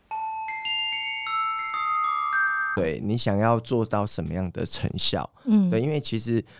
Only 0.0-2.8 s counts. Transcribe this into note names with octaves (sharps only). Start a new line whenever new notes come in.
A5
C7
F7
C#7
E6
C7
D#6
D6
G6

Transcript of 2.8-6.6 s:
对，你想要做到什么样的成效？嗯，对，因为其实